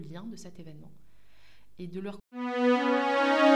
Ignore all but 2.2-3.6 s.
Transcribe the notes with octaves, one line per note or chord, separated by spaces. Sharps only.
B3
C#4
D#4